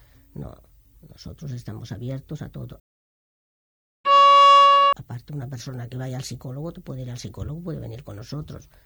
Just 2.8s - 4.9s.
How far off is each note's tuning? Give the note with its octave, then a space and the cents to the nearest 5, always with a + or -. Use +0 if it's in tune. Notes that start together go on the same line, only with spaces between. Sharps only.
C#5 +25